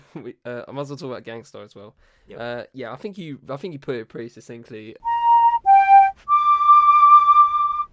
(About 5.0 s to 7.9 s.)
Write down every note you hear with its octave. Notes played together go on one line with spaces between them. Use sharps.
A#5
G5
D6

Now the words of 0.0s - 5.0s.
we, uh, I might as well talk about Gang Starr as well. Yep. Uh, yeah, I think you I think you put it pretty succinctly.